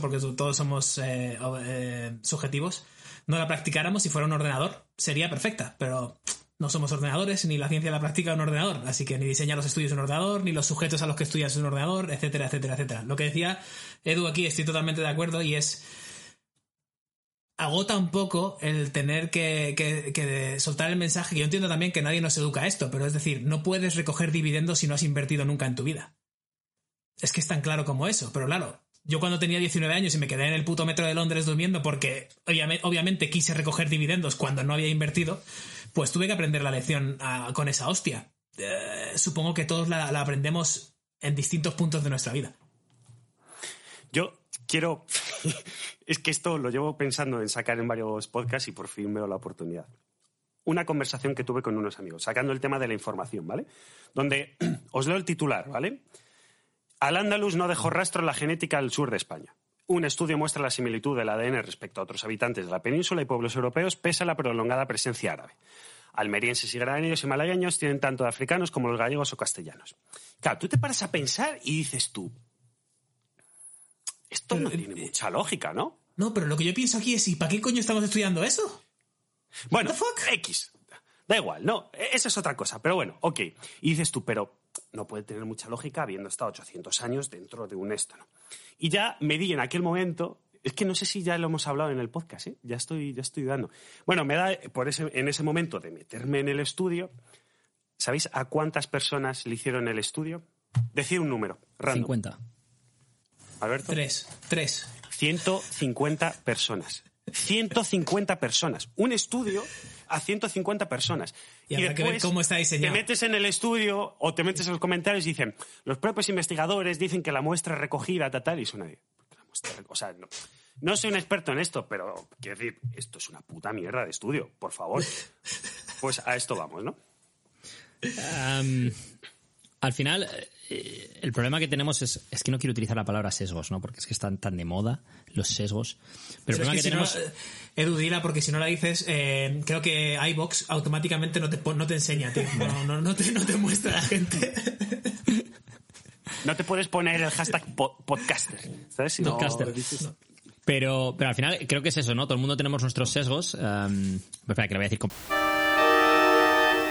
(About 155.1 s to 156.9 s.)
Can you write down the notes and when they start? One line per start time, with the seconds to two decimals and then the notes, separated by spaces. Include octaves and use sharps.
155.30 D#4 G4 D5 E5
155.76 F#4 A#4 D#5 A5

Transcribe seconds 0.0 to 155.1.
porque todos somos eh, eh, subjetivos, no la practicáramos, si fuera un ordenador, sería perfecta. Pero no somos ordenadores, ni la ciencia la practica un ordenador. Así que ni diseña los estudios un ordenador, ni los sujetos a los que estudias un ordenador, etcétera, etcétera, etcétera. Lo que decía Edu aquí, estoy totalmente de acuerdo, y es agota un poco el tener que, soltar el mensaje, que yo entiendo también que nadie nos educa a esto, pero es decir, no puedes recoger dividendos si no has invertido nunca en tu vida. Es que es tan claro como eso, pero claro, yo cuando tenía 19 años y me quedé en el puto metro de Londres durmiendo porque obviamente, quise recoger dividendos cuando no había invertido, pues tuve que aprender la lección ah, con esa hostia. Eh, supongo que todos la aprendemos en distintos puntos de nuestra vida. Yo quiero. es que esto lo llevo pensando en sacar en varios podcasts y por fin veo la oportunidad. Una conversación que tuve con unos amigos, sacando el tema de la información, ¿vale? Donde os leo el titular, ¿vale? Al Andalus no dejó rastro en la genética del sur de España. Un estudio muestra la similitud del ADN respecto a otros habitantes de la península y pueblos europeos pese a la prolongada presencia árabe. Almerienses y granadinos y malagueños tienen tanto de africanos como los gallegos o castellanos. Claro, tú te paras a pensar y dices tú, esto no tiene eh, mucha lógica, ¿no? No, pero lo que yo pienso aquí es, ¿y para qué coño estamos estudiando eso? Bueno, the fuck? X. Da igual, no, e- esa es otra cosa, pero bueno, ok. Y dices tú, pero no puede tener mucha lógica habiendo estado 800 años dentro de un esto, ¿no? Y ya me di en aquel momento, es que no sé si ya lo hemos hablado en el podcast, ¿eh? Ya estoy, ya estoy dando. Bueno, me da por ese, en ese momento de meterme en el estudio, ¿sabéis a cuántas personas le hicieron el estudio? Decir un número, random. 50. Alberto. Tres, tres. 150 personas. 150 personas. Un estudio a 150 personas. Y habrá que ver cómo está diseñado. Te metes en el estudio o te metes en los comentarios y dicen, los propios investigadores dicen que la muestra recogida, tal, tal, y suena o sea, no, no soy un experto en esto, pero quiero decir, esto es una puta mierda de estudio, por favor. Pues a esto vamos, ¿no? Al final, eh, el problema que tenemos es, es que no quiero utilizar la palabra sesgos, ¿no? Porque es que están tan de moda los sesgos. Pero, el problema es que, que, tenemos... si no, eh, Edu, dila, porque si no la dices, eh, creo que iBox automáticamente no te, no te enseña, tío. No, no, no te, no te muestra la gente. No te puedes poner el hashtag po- podcaster, ¿sabes? Si no Podcaster. dices- Pero, pero al final creo que es eso, ¿no? Todo el mundo tenemos nuestros sesgos. am, espera, que le voy a decir.